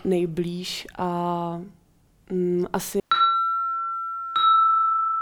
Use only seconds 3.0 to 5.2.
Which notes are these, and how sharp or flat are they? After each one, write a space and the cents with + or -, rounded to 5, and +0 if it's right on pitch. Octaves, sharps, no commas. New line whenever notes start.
E6 +40
E6 +5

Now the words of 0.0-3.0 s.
nejblíž a mm, asi